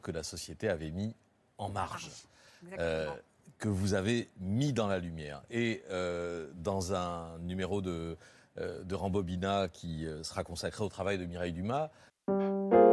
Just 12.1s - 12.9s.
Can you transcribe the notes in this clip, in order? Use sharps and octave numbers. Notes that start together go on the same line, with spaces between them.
G3
A#3 F4 G#4 C5